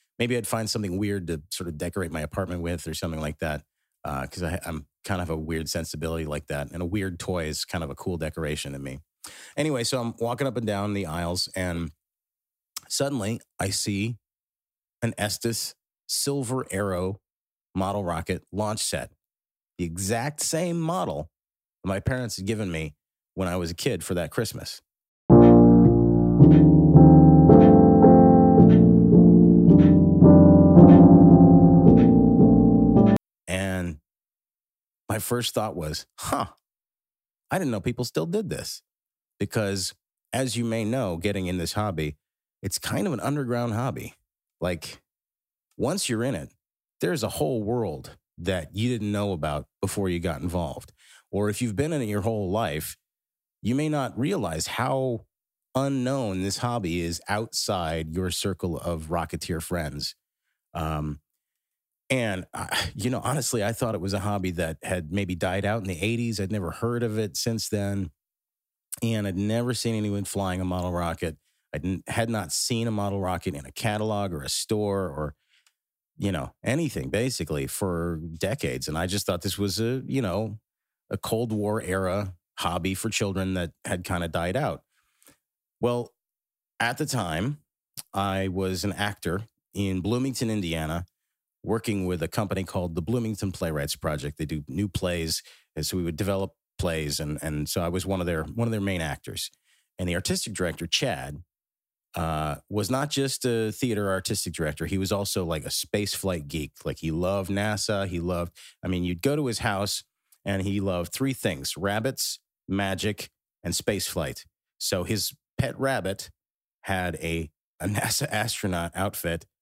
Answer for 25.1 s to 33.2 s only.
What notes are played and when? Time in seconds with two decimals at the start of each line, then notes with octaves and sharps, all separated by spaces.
25.30 A#1 A#2 F3
25.85 A#1 A#2 F3
26.39 D#2 D3 F3 C4 D#4
26.94 D#2 D3 F3 C4 D#4
27.48 G2 F3 A3 C4
28.02 G2 F3 A3 C4
28.57 A#1 A#2 F3 A3
29.12 A#1 A#2 F3 A3
29.67 F2 D#3 G3 D4
30.21 F2 D#3 G3 D4
30.76 A1 G2 F3 C4
31.31 A1 G2 F3 C4
31.85 A#1 A#2 A3 C4
32.39 A#1 A#2 A3 C4
32.95 A2 G3